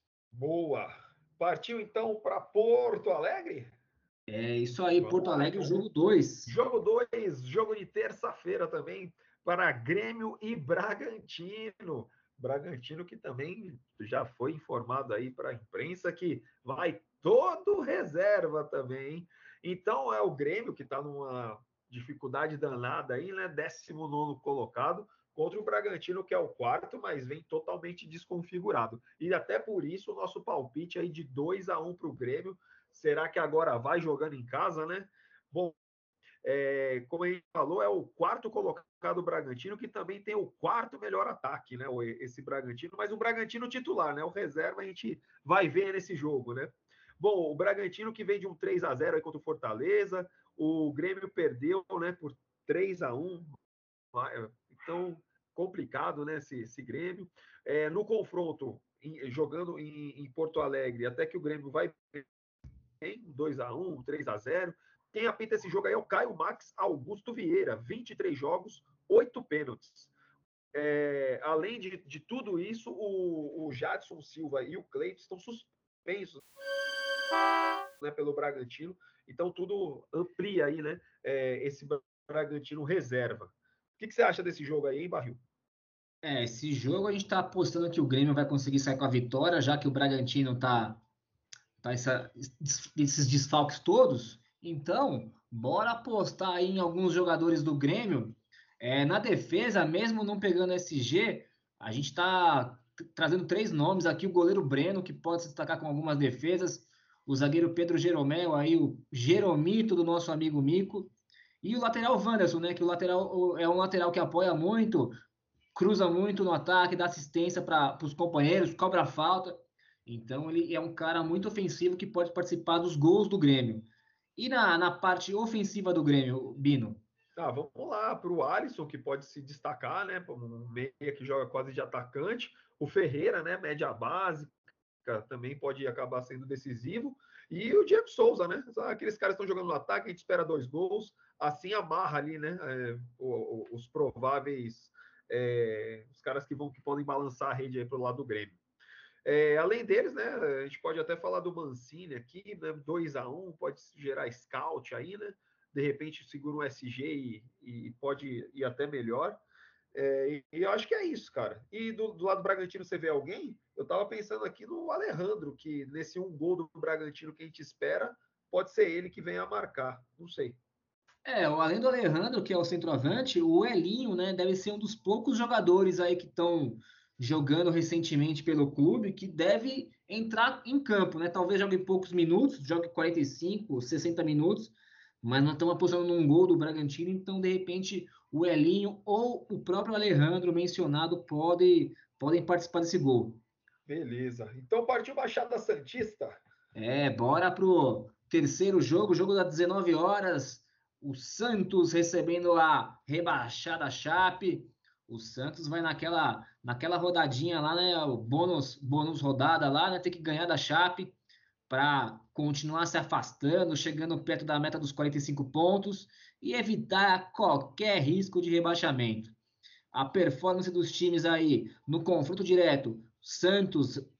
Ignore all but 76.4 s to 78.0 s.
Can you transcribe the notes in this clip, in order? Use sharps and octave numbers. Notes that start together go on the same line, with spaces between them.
C#5 G6
E4 F#4 G4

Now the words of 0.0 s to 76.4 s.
Boa. Partiu então para Porto Alegre? É isso aí, Porto Alegre, lá, jogo 2. Jogo 2, jogo de terça-feira também para Grêmio e Bragantino. Bragantino que também já foi informado aí para a imprensa que vai todo reserva também. Então é o Grêmio que está numa dificuldade danada aí, né? 19 colocado contra o Bragantino, que é o quarto, mas vem totalmente desconfigurado. E até por isso o nosso palpite aí de 2 a 1 para o Grêmio. Será que agora vai jogando em casa, né? Bom, é, como a gente falou, é o quarto colocado Bragantino, que também tem o quarto melhor ataque, né? Esse Bragantino, mas o Bragantino titular, né? O reserva a gente vai ver nesse jogo, né? Bom, o Bragantino que vem de um 3 a 0 aí contra o Fortaleza, o Grêmio perdeu, né, por 3 a 1 então complicado, né, esse, esse Grêmio. É, no confronto, em, jogando em, em, Porto Alegre, até que o Grêmio vai bem, 2 a 1 3 a 0 Quem apita esse jogo aí é o Caio Max Augusto Vieira, 23 jogos, 8 pênaltis. É, além de, de, tudo isso, o, o Jadson Silva e o Cleiton estão suspensos